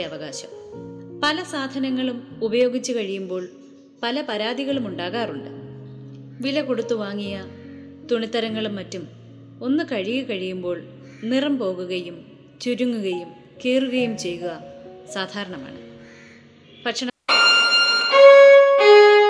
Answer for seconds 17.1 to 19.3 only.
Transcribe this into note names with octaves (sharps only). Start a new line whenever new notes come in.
F6
C#5
G#4